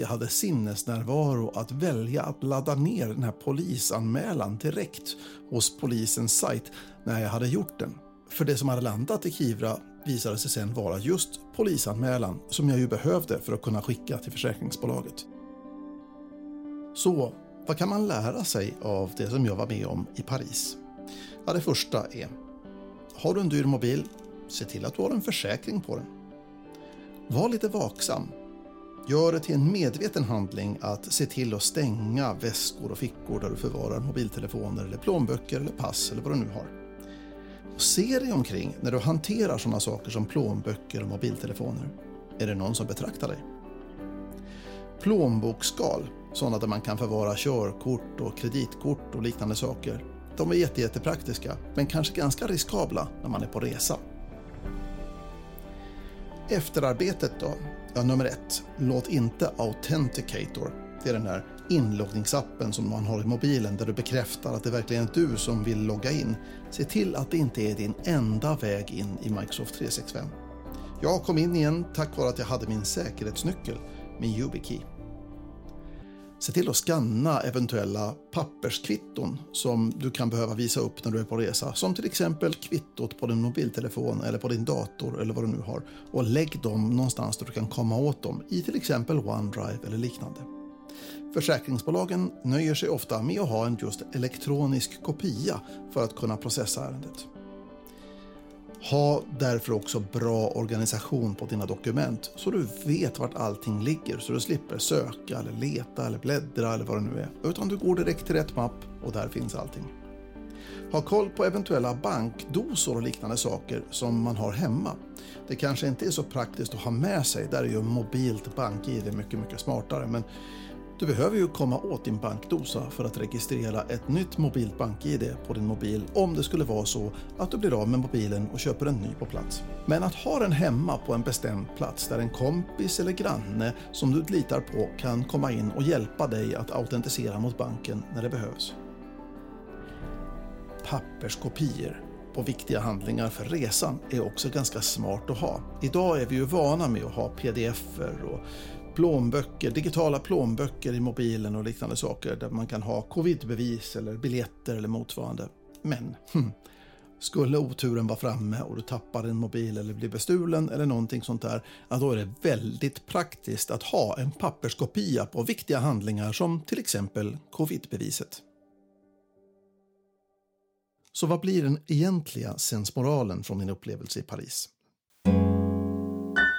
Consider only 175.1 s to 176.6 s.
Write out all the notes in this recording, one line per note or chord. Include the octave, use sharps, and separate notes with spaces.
F#2 G#3 B4
F#6 A6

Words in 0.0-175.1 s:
jag hade sinnesnärvaro att välja att ladda ner den här polisanmälan direkt hos polisens sajt när jag hade gjort den. För det som hade landat i Kivra visade sig sen vara just polisanmälan som jag ju behövde för att kunna skicka till försäkringsbolaget. Så vad kan man lära sig av det som jag var med om i Paris? Ja, det första är Har du en dyr mobil, se till att du har en försäkring på den. Var lite vaksam. Gör det till en medveten handling att se till att stänga väskor och fickor där du förvarar mobiltelefoner eller plånböcker eller pass eller vad du nu har. Och se dig omkring när du hanterar sådana saker som plånböcker och mobiltelefoner. Är det någon som betraktar dig? Plånboksskal sådana där man kan förvara körkort och kreditkort och liknande saker. De är jätte, jättepraktiska, men kanske ganska riskabla när man är på resa. Efterarbetet då? Ja, nummer ett. Låt inte Authenticator, det är den där inloggningsappen som man har i mobilen där du bekräftar att det verkligen är du som vill logga in. Se till att det inte är din enda väg in i Microsoft 365. Jag kom in igen tack vare att jag hade min säkerhetsnyckel, min YubiKey. Se till att skanna eventuella papperskvitton som du kan behöva visa upp när du är på resa. Som till exempel kvittot på din mobiltelefon eller på din dator eller vad du nu har. Och lägg dem någonstans där du kan komma åt dem i till exempel OneDrive eller liknande. Försäkringsbolagen nöjer sig ofta med att ha en just elektronisk kopia för att kunna processa ärendet. Ha därför också bra organisation på dina dokument så du vet vart allting ligger så du slipper söka eller leta eller bläddra eller vad det nu är. Utan du går direkt till rätt mapp och där finns allting. Ha koll på eventuella bankdosor och liknande saker som man har hemma. Det kanske inte är så praktiskt att ha med sig, där är ju mobilt bank-id mycket, mycket smartare. Men du behöver ju komma åt din bankdosa för att registrera ett nytt mobilt bank-id på din mobil om det skulle vara så att du blir av med mobilen och köper en ny på plats. Men att ha den hemma på en bestämd plats där en kompis eller granne som du litar på kan komma in och hjälpa dig att autentisera mot banken när det behövs. Papperskopior på viktiga handlingar för resan är också ganska smart att ha. Idag är vi ju vana med att ha pdf-er och plånböcker, digitala plånböcker i mobilen och liknande saker där man kan ha covidbevis eller biljetter eller motsvarande. Men hm, skulle oturen vara framme och du tappar din mobil eller blir bestulen eller någonting sånt där, ja, då är det väldigt praktiskt att ha en papperskopia på viktiga handlingar som till exempel covidbeviset. Så vad blir den egentliga sensmoralen från min upplevelse i Paris?